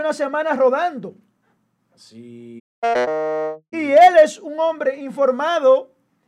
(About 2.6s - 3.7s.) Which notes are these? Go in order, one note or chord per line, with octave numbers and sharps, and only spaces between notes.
A#3
B2
D#3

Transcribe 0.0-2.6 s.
una semana rodando. Sí.